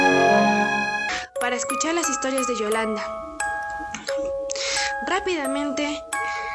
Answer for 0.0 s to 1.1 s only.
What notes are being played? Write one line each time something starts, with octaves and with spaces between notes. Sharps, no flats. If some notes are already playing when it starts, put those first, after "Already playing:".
Already playing: F#2 G#5
C#3
G#3